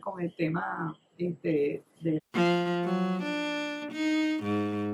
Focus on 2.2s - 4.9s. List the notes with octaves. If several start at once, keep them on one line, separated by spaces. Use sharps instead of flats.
F3
F#3
D4
D#4
G#2